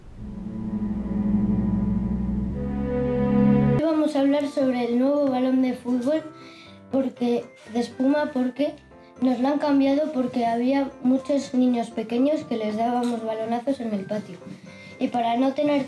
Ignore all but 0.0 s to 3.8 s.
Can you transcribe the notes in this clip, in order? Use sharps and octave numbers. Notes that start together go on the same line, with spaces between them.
B1 A2 G#3
C#2 C#3 G#3 B3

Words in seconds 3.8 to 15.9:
vamos a hablar sobre el nuevo balón de fútbol porque de espuma porque nos lo han cambiado porque había muchos niños pequeños que les dábamos balonazos en el patio. Y para no tener